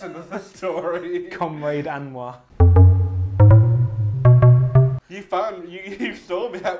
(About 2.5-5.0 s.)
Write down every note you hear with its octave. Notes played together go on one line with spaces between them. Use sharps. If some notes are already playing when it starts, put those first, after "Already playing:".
F2
F#2
G2
G#2
A2
A#2
B2
A2
G#2
C3
B2
B2
C3
C3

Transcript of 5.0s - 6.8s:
You found you you saw me at